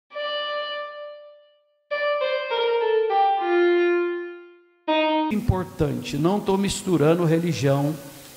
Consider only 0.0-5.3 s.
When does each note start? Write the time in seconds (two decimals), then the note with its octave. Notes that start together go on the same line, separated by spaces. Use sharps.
0.15 D5
1.91 D5
2.21 C5
2.51 A#4
2.81 A4
3.10 G4
3.40 F4
4.88 D#4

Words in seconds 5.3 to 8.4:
importante. Não estou misturando religião